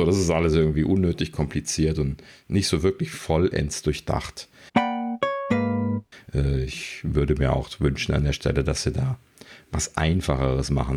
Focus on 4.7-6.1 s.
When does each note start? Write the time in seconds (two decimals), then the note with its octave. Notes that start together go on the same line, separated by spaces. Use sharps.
4.76 A#3 D5 F#5 G5 B5
5.23 C#5
5.50 G#2 A#3 B4 F5